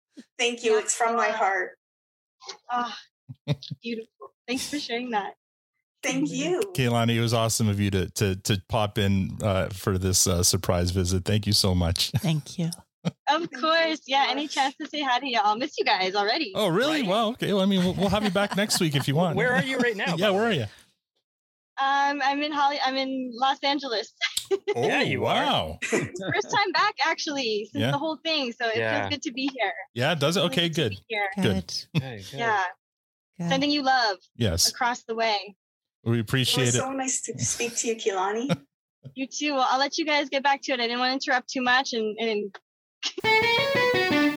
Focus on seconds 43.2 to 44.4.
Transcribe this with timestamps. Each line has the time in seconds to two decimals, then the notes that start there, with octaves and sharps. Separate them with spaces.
43.25 A4
43.43 A#4
43.59 C#5
43.76 B4
43.94 F#4
44.11 D4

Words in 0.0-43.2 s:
Thank you. It's from my heart. Ah, beautiful. Thanks for sharing that. Thank you. Keilani, it was awesome of you to to to pop in uh, for this uh, surprise visit. Thank you so much. Thank you. Of course. Yeah. Any chance to say hi to y'all? Miss you guys already. Oh, really? Well, okay. Well, I mean, we'll, we'll have you back next week if you want. Where are you right now? yeah, where are you? Um, I'm in Holly. I'm in Los Angeles. Oh, Yeah, you are. wow. First time back, actually, since Yeah. the whole thing. So it Yeah. feels good to be here. Yeah, does it? Okay, good. Here. Good. Yeah. Sending you love Yes. across the way. We It appreciate was it. so nice to speak to you, Keilani. You too. Well, I'll let you guys get back to it. I didn't want to interrupt too much and, and